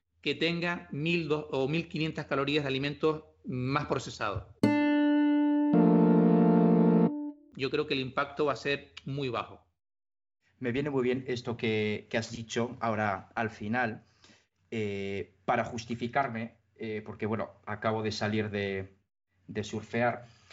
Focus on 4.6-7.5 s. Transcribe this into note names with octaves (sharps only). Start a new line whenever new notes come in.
D4
F3 A3 A#3